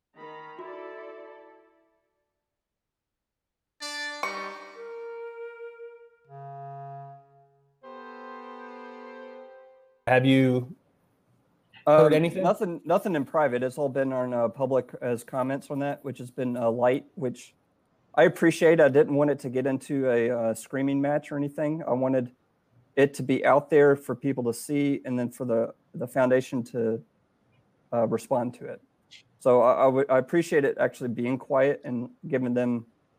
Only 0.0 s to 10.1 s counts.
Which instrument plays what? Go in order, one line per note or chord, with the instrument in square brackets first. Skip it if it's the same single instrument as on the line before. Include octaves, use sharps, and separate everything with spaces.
[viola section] D#3 A#5 B5
[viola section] E4 A4 D5 [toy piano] F#4
[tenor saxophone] D4 [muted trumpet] D5
[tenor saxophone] G3 [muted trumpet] D#4 [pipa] C#6
[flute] A#4
[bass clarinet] C#3
[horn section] B3 G4 A4 C5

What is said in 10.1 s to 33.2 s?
Have you heard um, anything? Nothing. Nothing in private. It's all been on uh, public as comments on that, which has been uh, light, which I appreciate. I didn't want it to get into a uh, screaming match or anything. I wanted it to be out there for people to see, and then for the the foundation to uh, respond to it. So I appreciate it actually being quiet and giving them